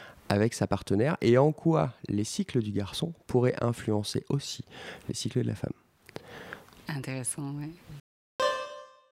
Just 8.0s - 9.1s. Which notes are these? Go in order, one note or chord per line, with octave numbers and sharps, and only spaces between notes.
C5 D5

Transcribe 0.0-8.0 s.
avec sa partenaire et en quoi les cycles du garçon pourraient influencer aussi les cycles de la femme? Intéressant, oui.